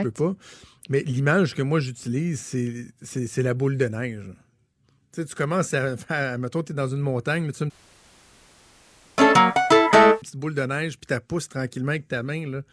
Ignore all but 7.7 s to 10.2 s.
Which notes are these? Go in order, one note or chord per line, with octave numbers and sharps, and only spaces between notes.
A3 C#4 D4 A4
F#3 A#3
F#5
E4 A4
G#3 A3 E4 A4 E5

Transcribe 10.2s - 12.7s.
petite boule de neige, puis tu pousses tranquillement avec ta main, là.